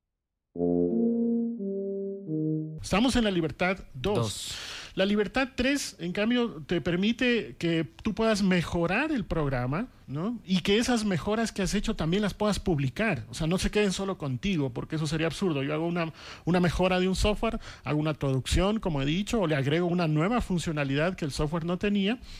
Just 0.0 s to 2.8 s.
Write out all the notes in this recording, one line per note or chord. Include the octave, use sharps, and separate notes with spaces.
F2
A#3
G3
D#3